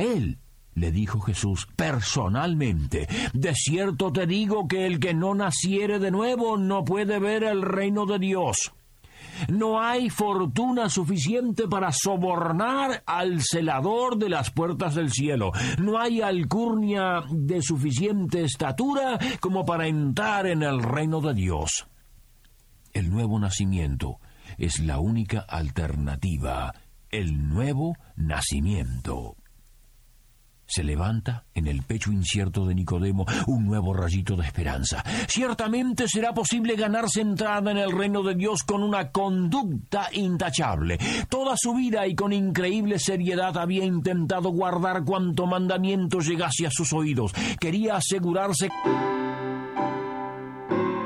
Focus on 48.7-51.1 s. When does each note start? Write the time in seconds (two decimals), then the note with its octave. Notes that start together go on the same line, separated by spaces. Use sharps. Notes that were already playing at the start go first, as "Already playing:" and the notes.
Already playing: G5 B5
48.84 C3 G3 D4
49.76 C3 G3 D4 G5 B5
50.69 A2 F#3 C4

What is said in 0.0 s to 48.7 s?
él le dijo Jesús personalmente, de cierto te digo que el que no naciere de nuevo no puede ver el reino de Dios. No hay fortuna suficiente para sobornar al celador de las puertas del cielo. No hay alcurnia de suficiente estatura como para entrar en el reino de Dios. El nuevo nacimiento es la única alternativa, el nuevo nacimiento. Se levanta en el pecho incierto de Nicodemo un nuevo rayito de esperanza. Ciertamente será posible ganarse entrada en el reino de Dios con una conducta intachable. Toda su vida y con increíble seriedad había intentado guardar cuanto mandamiento llegase a sus oídos. Quería asegurarse